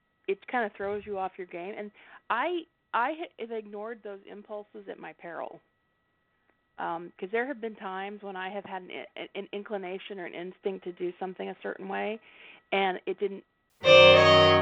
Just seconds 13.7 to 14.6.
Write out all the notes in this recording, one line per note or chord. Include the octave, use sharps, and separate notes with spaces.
F#2 D#3 F#3 C5 D5
C#5 D#5